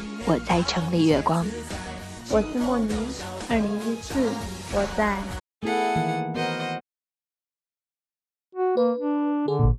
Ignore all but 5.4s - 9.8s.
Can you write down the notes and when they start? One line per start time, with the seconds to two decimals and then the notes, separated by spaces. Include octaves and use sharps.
5.63 A3 B3 E4 G#4 A4 F#5
5.96 D#3 E3 A#3
6.35 B3 F#4 A#4 C5 D#5 F#5
8.55 F#4
8.77 A#3 B4
8.98 D4
9.48 D3 G#4
9.59 G#1 A#2